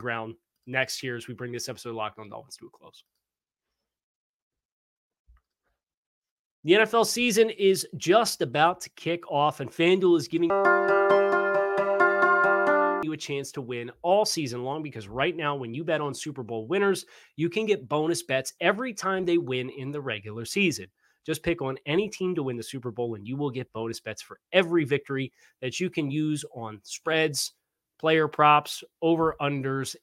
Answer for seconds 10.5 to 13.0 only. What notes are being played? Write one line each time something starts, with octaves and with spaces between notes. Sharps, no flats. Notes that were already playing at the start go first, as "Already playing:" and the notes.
Already playing: G3
F4
G3
G3 C6
F4
G3
G3
F4
F4
G3
D4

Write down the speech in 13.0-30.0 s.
you a chance to win all season long because right now, when you bet on Super Bowl winners, you can get bonus bets every time they win in the regular season. Just pick on any team to win the Super Bowl, and you will get bonus bets for every victory that you can use on spreads, player props, over unders,